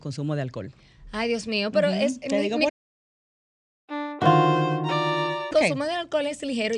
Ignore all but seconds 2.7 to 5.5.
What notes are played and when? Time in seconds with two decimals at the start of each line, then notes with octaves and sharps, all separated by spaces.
3.90 D4
4.22 D3 D#3 F3 F4 F#4 C5
4.85 D5 A#5